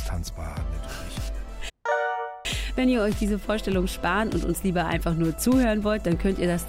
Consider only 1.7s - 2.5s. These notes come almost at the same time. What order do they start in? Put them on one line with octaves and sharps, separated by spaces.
A#4 D5 F#5